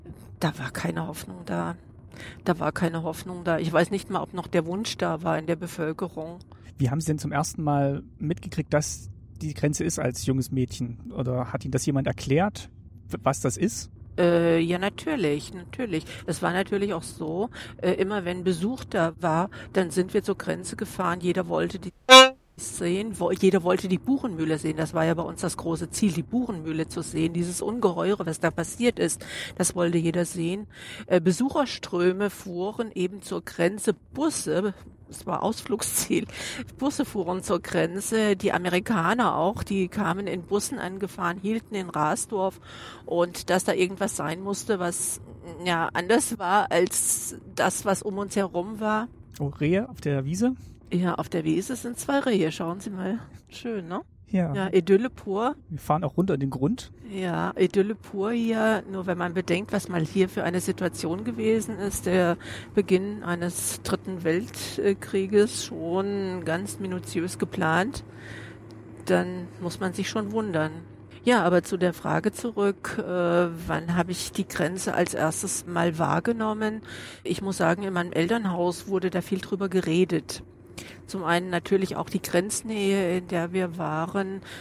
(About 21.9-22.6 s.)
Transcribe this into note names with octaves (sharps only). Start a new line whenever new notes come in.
C4